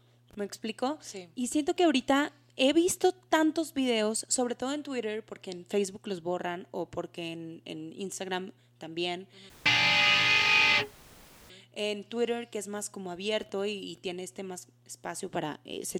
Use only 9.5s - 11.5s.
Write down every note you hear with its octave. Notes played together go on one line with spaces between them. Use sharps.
D4 G#4